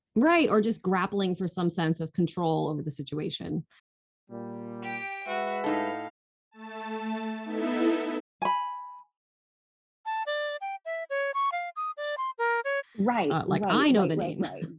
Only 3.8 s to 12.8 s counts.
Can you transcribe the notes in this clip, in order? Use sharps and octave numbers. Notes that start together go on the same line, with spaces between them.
A#2 G3
G4 G5
G#3 F#4 B4 E5
A2 D#4 A4 F5
A3 A5
B3 D#4 E4 A4 E5
G#5 B5
A5
D5
G5
E5
C#5
C#6
F5
D#6
D5
C6
A#4
C#5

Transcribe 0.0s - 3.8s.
Right. Or just grappling for some sense of control over the situation.